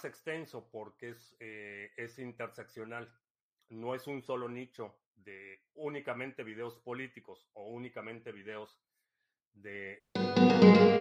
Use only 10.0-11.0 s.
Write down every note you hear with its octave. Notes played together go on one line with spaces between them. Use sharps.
B3
B3
A#3
G#3
A#3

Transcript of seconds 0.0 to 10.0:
extenso porque es, eh, es interseccional. No es un solo nicho de únicamente videos políticos o únicamente videos de